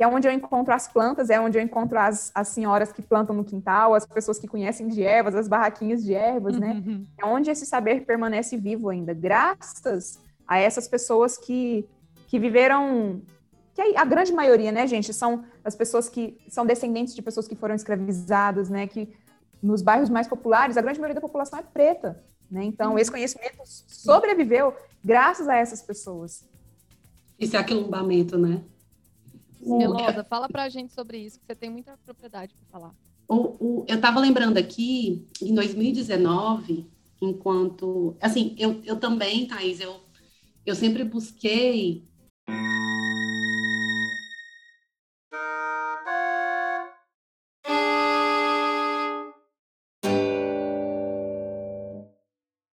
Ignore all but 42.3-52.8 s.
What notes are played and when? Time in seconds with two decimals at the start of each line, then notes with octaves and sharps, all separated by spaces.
42.48 A2 A#6
45.33 D#4 A#4
46.06 F4 C#5 F#5
47.65 D4 G#4
50.03 D#2 G#2 D4 G4 B4 C#5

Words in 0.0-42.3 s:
é onde eu encontro as plantas, é onde eu encontro as, as senhoras que plantam no quintal, as pessoas que conhecem de ervas, as barraquinhas de ervas, né? uhum. né? É onde esse saber permanece vivo ainda, graças a essas pessoas que, que viveram, que a grande maioria, né, gente, são as pessoas que são descendentes de pessoas que foram escravizadas, né, que nos bairros mais populares, a grande maioria da população é preta, né? Então, uhum. esse conhecimento sobreviveu graças a essas pessoas. Esse aquilombamento, né? Melosa, fala pra gente sobre isso, que você tem muita propriedade para falar. O, o, eu estava lembrando aqui, em 2019, enquanto. Assim, eu, eu também, Thaís, eu, eu sempre busquei.